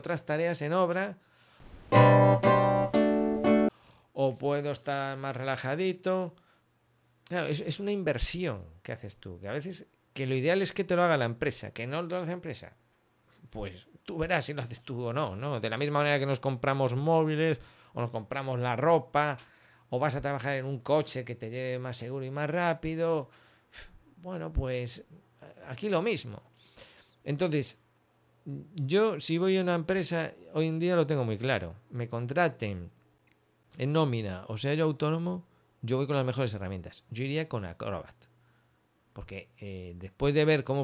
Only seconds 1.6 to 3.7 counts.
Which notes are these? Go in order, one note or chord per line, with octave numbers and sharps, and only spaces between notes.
B2 G3 D4 G4 C5
B2 G3 D4 G4 C5
A3 D4 F#4
A3 D4 F#4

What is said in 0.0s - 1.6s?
otras tareas en obra